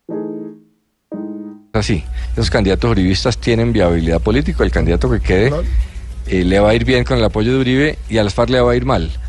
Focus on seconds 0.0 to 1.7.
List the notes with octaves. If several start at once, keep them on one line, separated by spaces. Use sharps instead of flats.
E3 A3 D#4 G#4
A2 G#3 D#4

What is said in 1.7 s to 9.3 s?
así. Esos candidatos uribistas tienen viabilidad política. El candidato que quede eh, le va a ir bien con el apoyo de Uribe y a las FARC le va a ir mal.